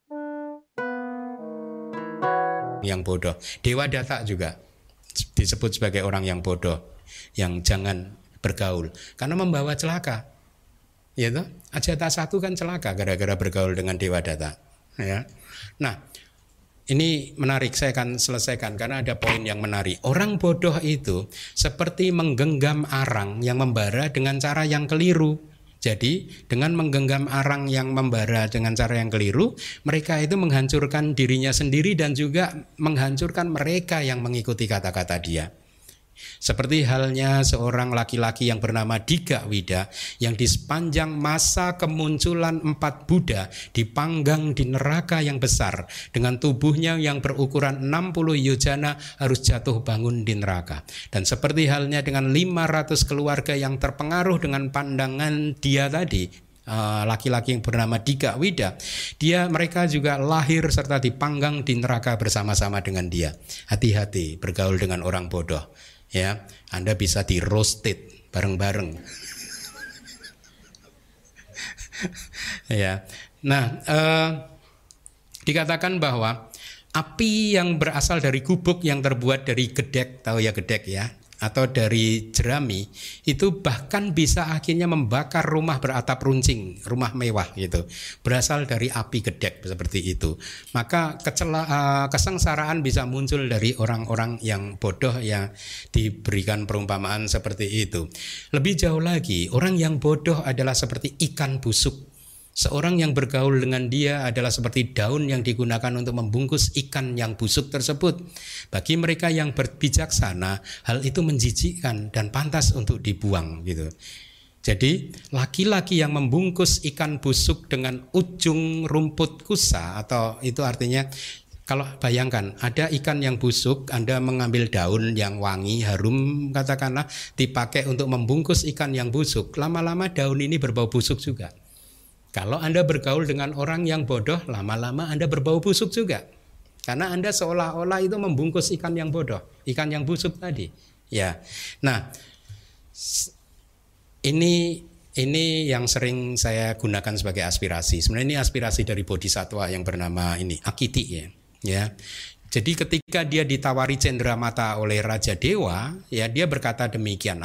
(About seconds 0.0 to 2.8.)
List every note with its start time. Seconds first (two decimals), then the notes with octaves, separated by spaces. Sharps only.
0.10 D4
0.78 A#3 B3 B4
1.38 D#3 A3
1.93 E3 E4
2.22 E3 E4 F#4 B4 C#5
2.61 C2 G2 B2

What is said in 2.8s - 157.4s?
yang bodoh. Dewa Data juga disebut sebagai orang yang bodoh yang jangan bergaul karena membawa celaka. Ya toh? Ajata satu kan celaka gara-gara bergaul dengan dewa data. Ya. Nah, ini menarik saya akan selesaikan karena ada poin yang menarik. Orang bodoh itu seperti menggenggam arang yang membara dengan cara yang keliru. Jadi dengan menggenggam arang yang membara dengan cara yang keliru, mereka itu menghancurkan dirinya sendiri dan juga menghancurkan mereka yang mengikuti kata-kata dia. Seperti halnya seorang laki-laki yang bernama Diga Wida yang di sepanjang masa kemunculan empat Buddha dipanggang di neraka yang besar dengan tubuhnya yang berukuran 60 yojana harus jatuh bangun di neraka. Dan seperti halnya dengan 500 keluarga yang terpengaruh dengan pandangan dia tadi Eh, laki-laki yang bernama Diga Wida, dia mereka juga lahir serta dipanggang di neraka bersama-sama dengan dia. Hati-hati bergaul dengan orang bodoh, ya. Anda bisa di roasted bareng-bareng. ya. Nah, uh, dikatakan bahwa api yang berasal dari gubuk yang terbuat dari gedek, tahu ya gedek ya, atau dari jerami itu bahkan bisa akhirnya membakar rumah beratap runcing, rumah mewah gitu. Berasal dari api gedek seperti itu. Maka kecela, uh, kesengsaraan bisa muncul dari orang-orang yang bodoh yang diberikan perumpamaan seperti itu. Lebih jauh lagi, orang yang bodoh adalah seperti ikan busuk Seorang yang bergaul dengan dia adalah seperti daun yang digunakan untuk membungkus ikan yang busuk tersebut. Bagi mereka yang berbijaksana, hal itu menjijikkan dan pantas untuk dibuang gitu. Jadi laki-laki yang membungkus ikan busuk dengan ujung rumput kusa atau itu artinya kalau bayangkan ada ikan yang busuk, Anda mengambil daun yang wangi, harum katakanlah dipakai untuk membungkus ikan yang busuk, lama-lama daun ini berbau busuk juga. Kalau Anda bergaul dengan orang yang bodoh, lama-lama Anda berbau busuk juga. Karena Anda seolah-olah itu membungkus ikan yang bodoh, ikan yang busuk tadi. Ya. Nah, ini ini yang sering saya gunakan sebagai aspirasi. Sebenarnya ini aspirasi dari bodhisatwa yang bernama ini Akiti ya. Ya. Jadi ketika dia ditawari cendera mata oleh Raja Dewa, ya dia berkata demikian